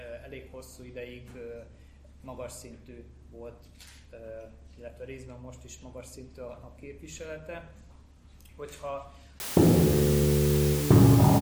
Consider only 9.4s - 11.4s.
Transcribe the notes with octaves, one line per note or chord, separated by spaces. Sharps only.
E2 G#2
D2
C2 F#2 A#2 D3
D1 C#2